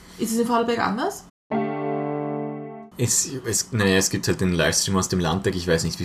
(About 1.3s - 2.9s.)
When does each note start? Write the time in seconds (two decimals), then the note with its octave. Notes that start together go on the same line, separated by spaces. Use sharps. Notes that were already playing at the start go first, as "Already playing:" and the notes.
1.51 D3 A3 G4 F5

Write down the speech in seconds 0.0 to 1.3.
Ist es in Vorarlberg anders?